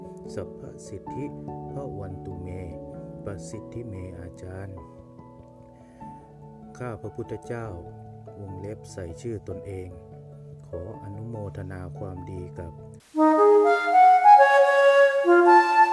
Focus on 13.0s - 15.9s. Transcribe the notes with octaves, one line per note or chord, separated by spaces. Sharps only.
D#4
G#4
F5
F#5
G#5
C#5
C#5
F4
A5